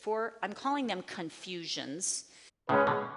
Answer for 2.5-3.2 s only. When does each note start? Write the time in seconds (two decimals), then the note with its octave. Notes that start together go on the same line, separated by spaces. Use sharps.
2.69 A2 C#3 G#3 C#4 G#4 B4
2.87 B2 D3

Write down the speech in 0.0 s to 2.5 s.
Four, I'm calling them confusions